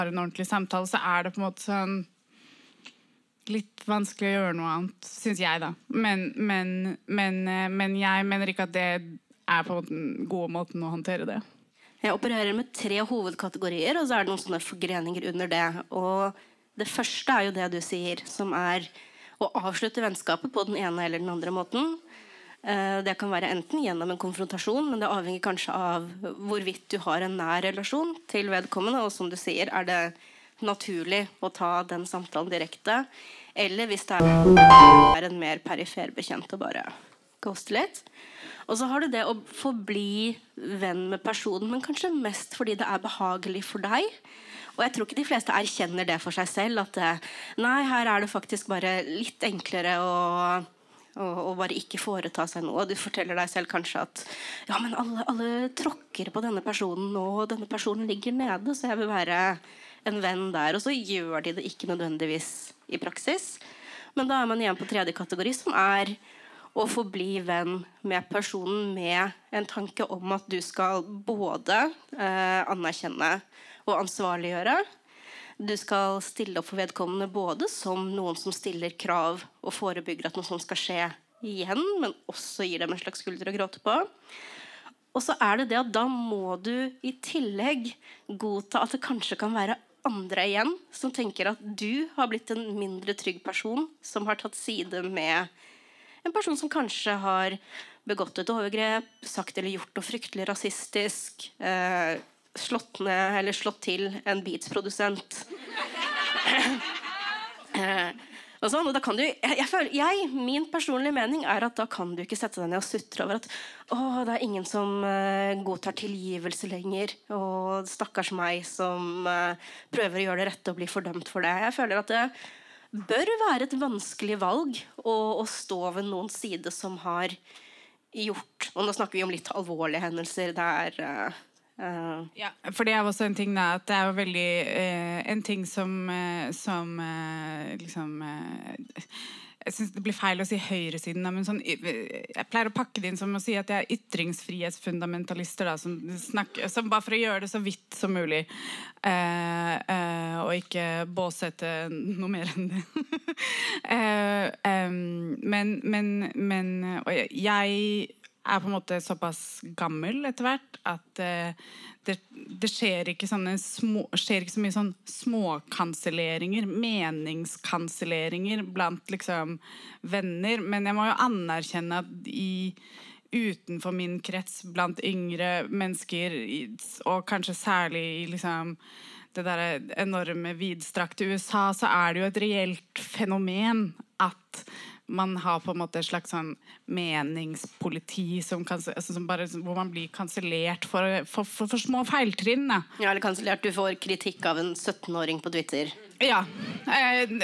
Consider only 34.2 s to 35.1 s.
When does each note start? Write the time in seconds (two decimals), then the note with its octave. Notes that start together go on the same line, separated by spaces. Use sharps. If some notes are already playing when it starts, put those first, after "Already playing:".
Already playing: E3
34.45 F#3
34.57 E3 G5
34.70 C6
34.79 D3 B5
34.91 D3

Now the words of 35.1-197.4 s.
er en mer perifer bekjent å bare ghoste litt. Og så har du det å forbli venn med personen, men kanskje mest fordi det er behagelig for deg. Og jeg tror ikke de fleste erkjenner det for seg selv. At eh, nei, her er det faktisk bare litt enklere å og, bare ikke foreta seg noe. Du forteller deg selv kanskje at ja, men alle, alle tråkker på denne personen nå, og denne personen ligger nede, så jeg vil være en venn der. Og så gjør de det ikke nødvendigvis i praksis. Men da er man igjen på tredje kategori, som er å forbli venn med personen med en tanke om at du skal både eh, anerkjenne og ansvarliggjøre du skal stille opp for vedkommende både som noen som stiller krav og forebygger at noe sånt skal skje igjen, men også gir dem en slags skulder å gråte på. Og så er det det at da må du i tillegg godta at det kanskje kan være andre igjen som tenker at du har blitt en mindre trygg person som har tatt side med en person som kanskje har begått et overgrep, sagt eller gjort noe fryktelig rasistisk, eh, slått ned eller slått til en Beats-produsent. Eh, og sånn, og da kan du, jeg, jeg, føler, jeg, Min personlige mening er at da kan du ikke sette deg ned og sutre over at å, det er ingen som uh, godtar tilgivelse lenger, og stakkars meg som uh, prøver å gjøre det rette og bli fordømt for det. Jeg føler at det bør være et vanskelig valg å, å stå ved noens side som har gjort Og nå snakker vi om litt alvorlige hendelser der uh, Ja, for det er også en ting da, at det er jo veldig uh, En ting som, uh, som liksom jeg synes Det blir feil å si høyresiden, men sånn, jeg pleier å pakke det inn som å si at jeg er ytringsfrihetsfundamentalister. Da, som, snakker, som bare for å gjøre det så vidt som mulig. og ikke båsette noe mer enn det. eh, men, men, men jeg er på en måte såpass gammel etter hvert at uh, det, det, skjer ikke små, skjer ikke så mye sånn småkanselleringer, meningskanselleringer blant liksom venner. Men jeg må jo anerkjenne at i utenfor min krets, blant yngre mennesker, og kanskje særlig i liksom det der enorme vidstrakte USA, så er det jo et reelt fenomen at man har på en måte et slags sånn meningspoliti som, altså som bare, hvor man blir kansellert for, for, for, for små feiltrinn. Ja, eller kansellert. Du får kritikk av en 17-åring på Twitter. Ja, eh,